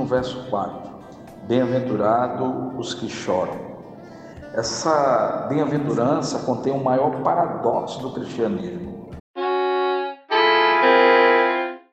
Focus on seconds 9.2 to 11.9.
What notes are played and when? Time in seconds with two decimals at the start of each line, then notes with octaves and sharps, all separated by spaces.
9.37 C#4 F#4
10.32 E4 F4 G#4 A4
10.83 C4 A#4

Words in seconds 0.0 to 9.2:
verso 4. Bem-aventurado os que choram. Essa bem-aventurança contém o maior paradoxo do cristianismo.